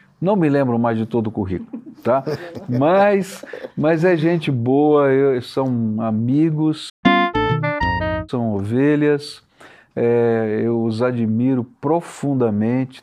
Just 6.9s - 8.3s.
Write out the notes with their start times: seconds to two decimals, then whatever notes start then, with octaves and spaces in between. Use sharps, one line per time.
7.05 G3 B3 C#4 F4
7.35 A1 D4 A4
7.49 B2 D#3
7.63 D4
7.81 A#1 F2 G#2 A#5
8.01 D#4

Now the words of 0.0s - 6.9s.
Não me lembro mais de todo o currículo, tá? Mas, mas é gente boa, eu- são amigos,